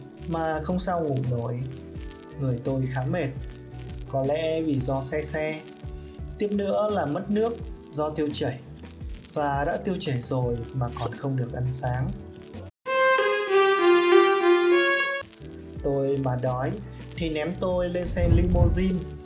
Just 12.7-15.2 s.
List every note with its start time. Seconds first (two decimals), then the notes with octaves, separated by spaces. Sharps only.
12.88 C5
13.18 G#4
13.50 G4
13.81 F4
14.12 G4
14.43 F4
14.74 C#5